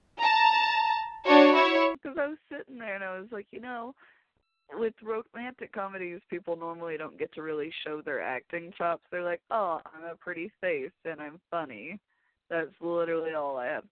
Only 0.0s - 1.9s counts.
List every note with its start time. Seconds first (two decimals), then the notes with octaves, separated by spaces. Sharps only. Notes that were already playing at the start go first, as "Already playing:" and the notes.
0.19 A5 A#5
1.25 D4 F#4 C#5
1.54 E4 C#5